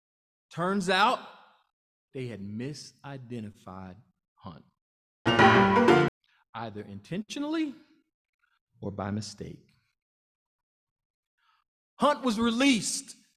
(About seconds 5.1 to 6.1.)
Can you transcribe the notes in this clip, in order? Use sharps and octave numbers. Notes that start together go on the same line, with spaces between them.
B1 A#2 F7
A#1 A2 G4
G2 G3
A#3 B4
D3 F3 F4 A#4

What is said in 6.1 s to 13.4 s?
either intentionally or by mistake. Hunt was released